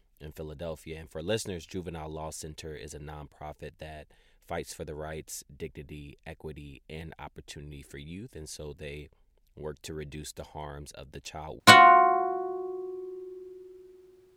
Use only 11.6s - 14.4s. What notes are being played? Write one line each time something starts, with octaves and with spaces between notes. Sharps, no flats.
F4 F#4 F#5